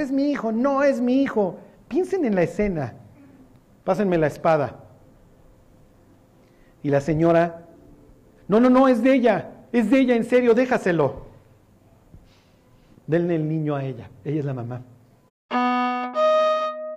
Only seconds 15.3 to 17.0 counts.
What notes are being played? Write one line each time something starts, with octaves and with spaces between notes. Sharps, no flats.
B3
D#5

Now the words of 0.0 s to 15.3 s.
Es mi hijo, no es mi hijo. Piensen en la escena. Pásenme la espada. Y la señora, no, no, no, es de ella, es de ella, en serio, déjaselo. Denle el niño a ella, ella es la mamá.